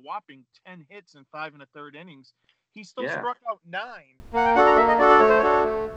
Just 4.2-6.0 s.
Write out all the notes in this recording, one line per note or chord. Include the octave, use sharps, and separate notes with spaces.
A#3 F#5
G5
D4 F#4 A4 F#5
A#5
A#3 E5
D#5
D4 F#4 A4 D5
D5
A3 C#5
C5
D4 F#4 A4 C#5
A3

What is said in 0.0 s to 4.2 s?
whopping ten hits in five and a third innings. He still yeah. struck out nine,